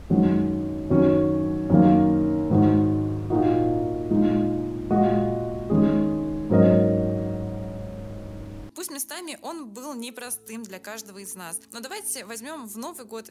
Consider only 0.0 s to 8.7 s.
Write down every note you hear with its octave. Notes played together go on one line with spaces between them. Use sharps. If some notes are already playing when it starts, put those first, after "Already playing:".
F#2 D#3 G#3 F#4
F#2 D#3 F#3 C#4
F#2 D#3 A#3
G#2 D#3 G#3 F#4
A#2 A#3 D#4 F#4 D#5
A#2 G#3 D#4
A#2 G#3 F#4 D#5
D#3 G#3 C#4 G#4
G#2 F#3 C#4 A#4 D#5